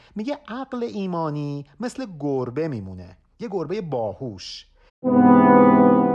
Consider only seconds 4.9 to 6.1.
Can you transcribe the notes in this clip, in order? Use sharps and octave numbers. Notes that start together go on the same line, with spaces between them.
G#2 C3 E3 B3